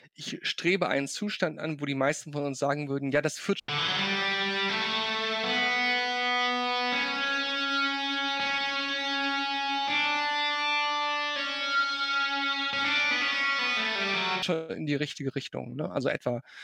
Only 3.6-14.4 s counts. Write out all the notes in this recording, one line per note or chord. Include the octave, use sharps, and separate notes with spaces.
D3
E3
F#3
G3
A3
B3
C#4
C#4
D4
C#4
C#4
D4
B3
C#4
B3
A3
G3
F#3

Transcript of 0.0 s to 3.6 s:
ich strebe einen Zustand an, wo die meisten von uns sagen würden, ja, das führt